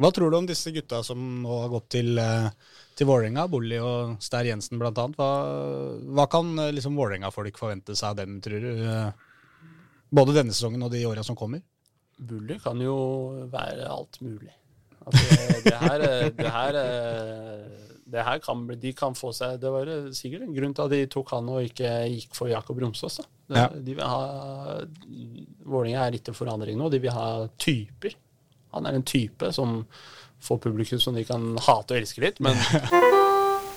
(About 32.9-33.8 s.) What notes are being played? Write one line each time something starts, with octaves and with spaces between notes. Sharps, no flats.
F4
B4
G4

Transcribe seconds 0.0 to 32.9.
Hva tror du om disse gutta som nå har gått til, eh, til Vålerenga, Bolli og Stær Jensen annet? Hva, hva kan eh, liksom Vålerenga-folk forvente seg av dem, tror du? eh, Både denne sesongen og de åra som kommer? Bully kan jo være alt mulig. Altså, det her, det her, det her kan, de kan få seg Det var sikkert en grunn til at de tok han og ikke gikk for Jakob Romsås. Det- Ja. De Vålerenga er litt til forandring nå. De vil ha typer. Han er en type som får publikum som de kan hate og elske litt, men